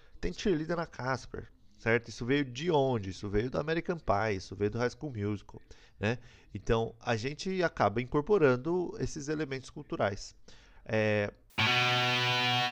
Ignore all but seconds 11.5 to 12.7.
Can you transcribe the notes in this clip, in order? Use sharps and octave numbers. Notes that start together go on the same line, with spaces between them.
A2
B2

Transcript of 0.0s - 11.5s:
tem cheerleader na Casper, certo? Isso veio de onde? Isso veio do American Pie, isso veio do High School Musical, né? Então a gente acaba incorporando esses elementos culturais. É,